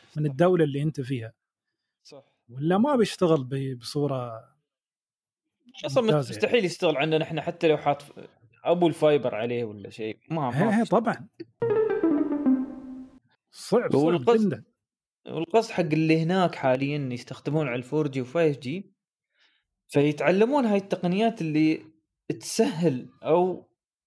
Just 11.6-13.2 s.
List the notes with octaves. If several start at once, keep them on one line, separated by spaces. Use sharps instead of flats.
B2 A#4
G#4
A4
G4
E4
D4
D#4
D4
C4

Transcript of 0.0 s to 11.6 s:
من الدولة اللي أنت فيها. صح. ولا ما بيشتغل بصورة أصلا ممتاز مستحيل يشتغل عندنا إحنا حتى لو حاط أبو ال fiber عليه ولا شيء. ما ما طبعا.